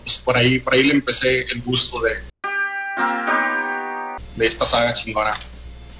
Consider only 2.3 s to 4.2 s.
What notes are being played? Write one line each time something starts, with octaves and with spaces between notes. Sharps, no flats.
G4
A#3 C4 F4
B3 D#4 G4 C#5